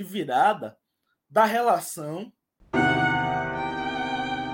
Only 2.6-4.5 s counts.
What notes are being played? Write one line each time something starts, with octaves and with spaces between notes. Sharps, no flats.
E2 C3 D#3 F#5
F#5
G5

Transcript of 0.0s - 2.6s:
virada da relação,